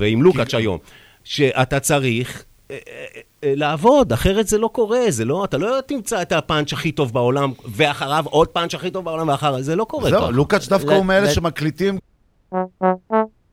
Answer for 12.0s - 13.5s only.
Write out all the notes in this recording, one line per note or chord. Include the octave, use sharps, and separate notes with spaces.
F#3
F#3
A3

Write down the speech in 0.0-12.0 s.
ועם לוקאץ' היום, שאתה צריך אה, אה, אה, לעבוד, אחרת זה לא קורה, זה לא, אתה לא תמצא את הפאנץ' הכי טוב בעולם, ואחריו עוד פאנץ' הכי טוב בעולם, ואחריו, זה לא קורה זהו, ככה. לוקאץ' דווקא הוא מאלה שמקליטים